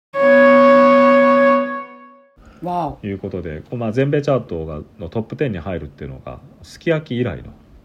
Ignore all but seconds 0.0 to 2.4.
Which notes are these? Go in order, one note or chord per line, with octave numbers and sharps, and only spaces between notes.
B3 C#5